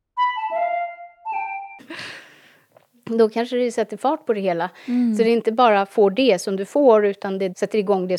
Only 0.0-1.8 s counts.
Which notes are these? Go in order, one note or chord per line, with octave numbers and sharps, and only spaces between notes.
B5
A5
E5
F5
A5
G5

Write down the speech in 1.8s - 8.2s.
då kanske det sätter fart på det hela. Så det är inte bara får det som du får utan det sätter igång det